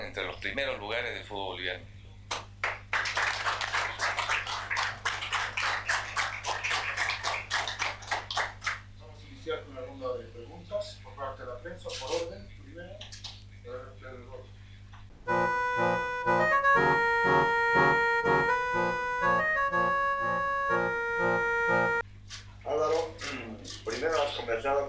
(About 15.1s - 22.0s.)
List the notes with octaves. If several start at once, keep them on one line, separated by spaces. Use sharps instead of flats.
A#2 F3 B4
A#2 F3
A#2 F3 B4
D#5
C#5
C#5
D#2 C#3 F#3 A#4
D#2 C#3 F#3
D#2 C#3 F#3
D#2 C#3 F#3 A#4
B4
A#2 F3
A#2 F3 C#5
D#5
C#5
A#2 F3 C#5
A#2 F3
A#2 F3 A#4
A#2 F3
A#2 F3